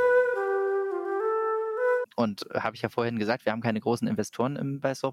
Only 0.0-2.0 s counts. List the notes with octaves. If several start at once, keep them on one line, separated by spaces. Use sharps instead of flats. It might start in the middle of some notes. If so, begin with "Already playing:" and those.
Already playing: B4
G4
F4
G4
A4
B4